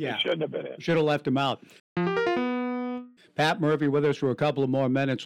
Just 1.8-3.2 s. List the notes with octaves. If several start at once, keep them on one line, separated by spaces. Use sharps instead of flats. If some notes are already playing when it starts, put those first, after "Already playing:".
F3
G4
A#4
F4
B3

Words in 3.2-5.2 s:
Pat Murphy with us for a couple of more minutes.